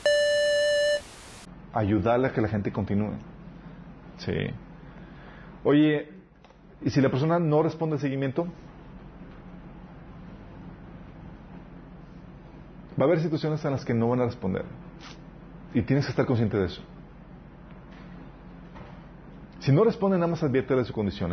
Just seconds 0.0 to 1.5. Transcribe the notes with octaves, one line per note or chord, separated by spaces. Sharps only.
D5